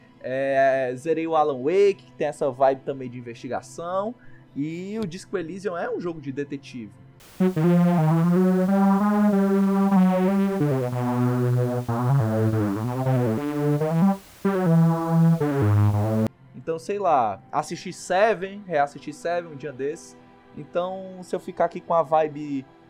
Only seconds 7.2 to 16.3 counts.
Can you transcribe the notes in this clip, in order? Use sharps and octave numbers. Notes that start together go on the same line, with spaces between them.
F#3
D#3
F3
D#3
E3
F3
F#3
G3
G#3
G3
G3
F#3
G3
D3
C3
B2
B2
A#2
B2
C#3
A2
A2
G#2
G2
A2
B2
C3
C3
B2
A2
D3
D#3
E3
G3
G3
F#3
E3
D3
C#3
G#2
G#2
A2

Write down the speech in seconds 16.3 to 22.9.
Então, sei lá, assisti Seven, reassisti Seven um dia desses. Então, se eu ficar aqui com a vibe